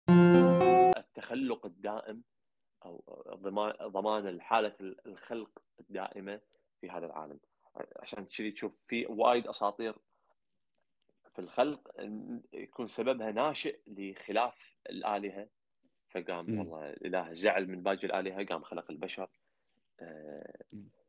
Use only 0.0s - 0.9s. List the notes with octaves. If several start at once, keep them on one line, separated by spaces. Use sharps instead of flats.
F3
C4
F#4